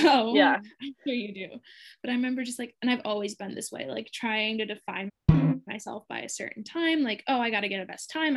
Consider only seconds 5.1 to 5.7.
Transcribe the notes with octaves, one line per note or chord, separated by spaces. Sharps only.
D#3 E3 C4 C#4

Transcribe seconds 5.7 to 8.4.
myself by a certain time. Like, oh, I got to get a best time.